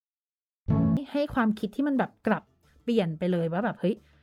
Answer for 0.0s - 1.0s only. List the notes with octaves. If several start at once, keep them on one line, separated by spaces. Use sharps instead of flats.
G2 E3 A3 C#4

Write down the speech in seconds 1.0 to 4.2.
ให้ความคิดที่มันแบบกลับเปลี่ยนไปเลยว่าแบบเฮ้ย